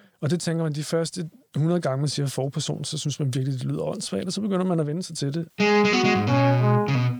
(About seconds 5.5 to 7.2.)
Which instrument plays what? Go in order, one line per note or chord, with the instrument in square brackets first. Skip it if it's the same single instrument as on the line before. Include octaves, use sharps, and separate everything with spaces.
[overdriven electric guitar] G#3 [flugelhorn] G#4
[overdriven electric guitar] G#3
[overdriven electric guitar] B3 [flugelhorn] F#4
[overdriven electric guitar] G#3
G#2
[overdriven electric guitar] B2 [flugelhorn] C#4
[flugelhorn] G#3
[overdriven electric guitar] C#3
B2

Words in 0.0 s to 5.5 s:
Og det tænker man, de første 100 gange, man siger forperson, så synes man virkelig, det lyder åndssvagt, og så begynder man at vende sig til det.